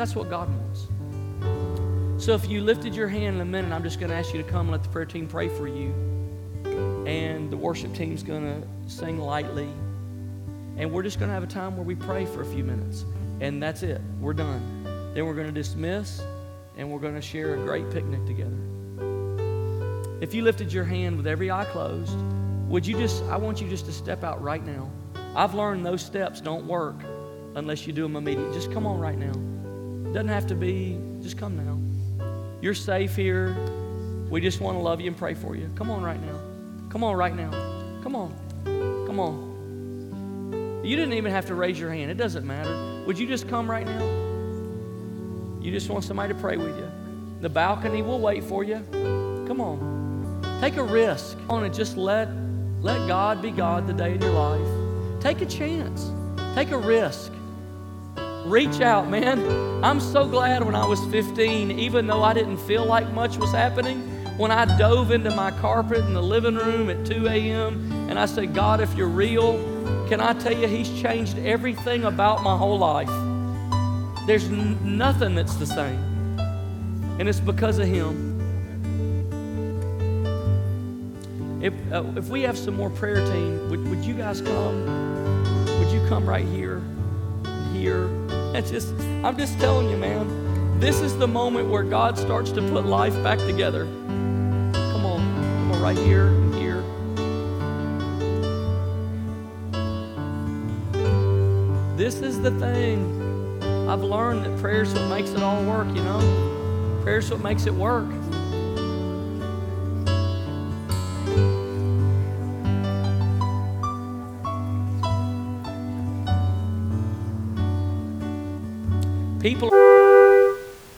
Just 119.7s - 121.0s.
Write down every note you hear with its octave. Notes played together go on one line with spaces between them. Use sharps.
G4 B4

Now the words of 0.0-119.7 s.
that's what God wants. So if you lifted your hand in a minute, I'm just going to ask you to come and let the prayer team pray for you. And the worship team's going to sing lightly. And we're just going to have a time where we pray for a few minutes. And that's it. We're done. Then we're going to dismiss and we're going to share a great picnic together. If you lifted your hand with every eye closed, would you just, I want you just to step out right now. I've learned those steps don't work unless you do them immediately. Just come on right now. It doesn't have to be, just come now. You're safe here. We just want to love you and pray for you. Come on right now. Come on right now. Come on. Come on. You didn't even have to raise your hand. It doesn't matter. Would you just come right now? You just want somebody to pray with you. The balcony will wait for you. Come on. Take a risk Come on and just let let God be God the day in your life. Take a chance. Take a risk. Reach out, man. I'm so glad when I was 15, even though I didn't feel like much was happening, when I dove into my carpet in the living room at 2 a.m. and I said, God, if you're real, can I tell you, He's changed everything about my whole life. There's n- nothing that's the same. And it's because of Him. If, uh, if we have some more prayer team, would, would you guys come? Would you come right here? Here? That's just, I'm just telling you, man, this is the moment where God starts to put life back together. Right here, and here. This is the thing. I've learned that prayer's what makes it all work, you know? Prayer's what makes it work. People